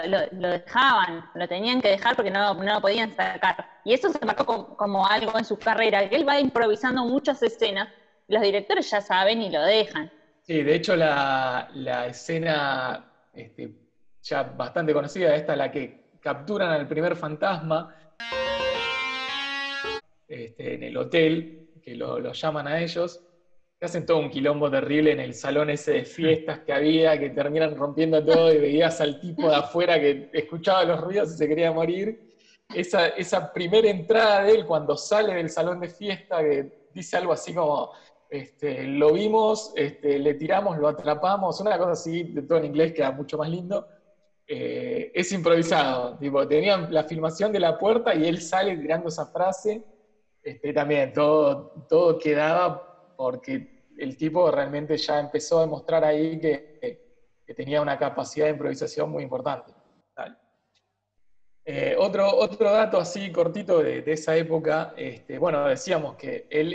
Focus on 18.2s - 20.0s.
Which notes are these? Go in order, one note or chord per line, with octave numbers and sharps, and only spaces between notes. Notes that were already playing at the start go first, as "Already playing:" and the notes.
Already playing: A#3
C5
C#5
C5
C4 A#4
C#4
A4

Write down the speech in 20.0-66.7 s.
este, en el hotel, que lo llaman a ellos, que hacen todo un quilombo terrible en el salón ese de fiestas que había, que terminan rompiendo todo y veías al tipo de afuera que escuchaba los ruidos y se quería morir. Esa, esa primera entrada de él cuando sale del salón de fiesta, que dice algo así como, este, lo vimos, este, le tiramos, lo atrapamos, una cosa así, de todo en inglés queda mucho más lindo. Eh, es improvisado, tipo, tenían la filmación de la puerta y él sale tirando esa frase. Este, también todo, todo quedaba porque el tipo realmente ya empezó a demostrar ahí que, que tenía una capacidad de improvisación muy importante. Eh, otro, otro dato así cortito de, de esa época, este, bueno, decíamos que él